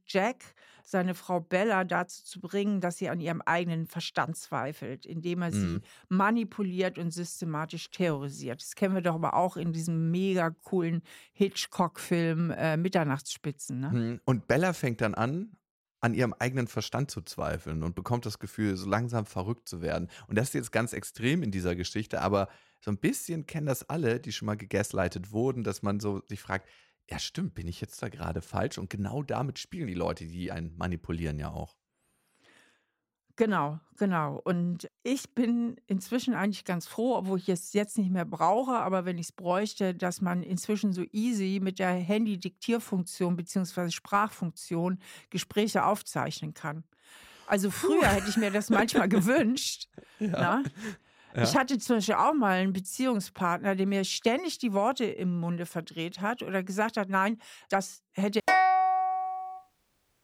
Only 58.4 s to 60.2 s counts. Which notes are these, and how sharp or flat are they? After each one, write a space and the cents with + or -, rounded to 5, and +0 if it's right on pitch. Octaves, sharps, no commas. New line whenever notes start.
F#4 +20